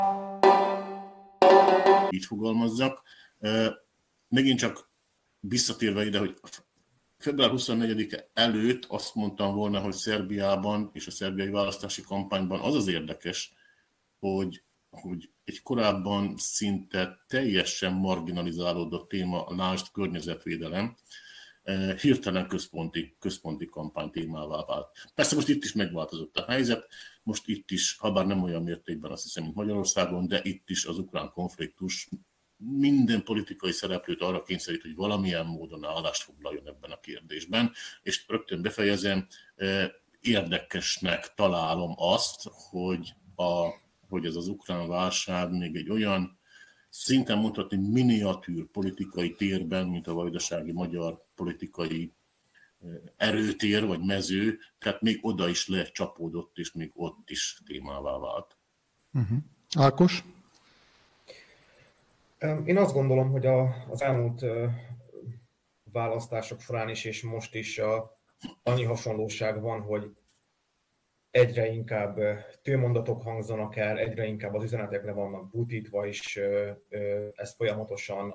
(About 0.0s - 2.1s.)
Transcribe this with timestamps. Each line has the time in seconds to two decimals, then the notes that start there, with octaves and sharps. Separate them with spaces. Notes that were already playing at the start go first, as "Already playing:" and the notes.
Already playing: G3
0.43 G3
1.42 F#3
1.50 G3
1.68 F#3
1.86 G3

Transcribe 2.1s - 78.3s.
így fogalmazzak. Megint csak visszatérve ide, hogy február 24-e előtt azt mondtam volna, hogy Szerbiában és a szerbiai választási kampányban az az érdekes, hogy, hogy egy korábban szinte teljesen marginalizálódott téma, lásd környezetvédelem, hirtelen központi, központi kampány témává vált. Persze most itt is megváltozott a helyzet, most itt is, ha bár nem olyan mértékben azt hiszem, mint Magyarországon, de itt is az ukrán konfliktus minden politikai szereplőt arra kényszerít, hogy valamilyen módon állást foglaljon ebben a kérdésben, és rögtön befejezem, érdekesnek találom azt, hogy, a, hogy ez az ukrán válság még egy olyan szinten mondhatni miniatűr politikai térben, mint a vajdasági magyar politikai erőtér vagy mező, tehát még oda is lecsapódott, és még ott is témává vált. Uh-huh. Ákos? Én azt gondolom, hogy a, az elmúlt választások során is, és most is a, annyi hasonlóság van, hogy egyre inkább tőmondatok hangzanak el, egyre inkább az üzenetek le vannak butítva, és ez folyamatosan